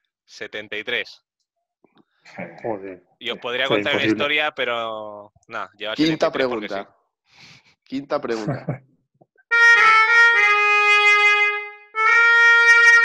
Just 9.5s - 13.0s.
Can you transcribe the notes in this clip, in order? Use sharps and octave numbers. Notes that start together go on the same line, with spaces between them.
A#4
G#4
A4
A#4
G#4
A4
A#4